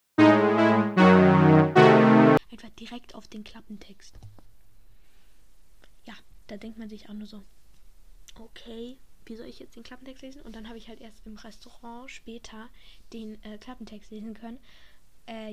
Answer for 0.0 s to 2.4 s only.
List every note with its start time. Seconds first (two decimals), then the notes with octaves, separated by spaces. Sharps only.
0.18 A2 G#3 D#4
0.57 E4
0.96 F#2 D#3 F#3 F#4
1.75 C3 D#3 A3 F#4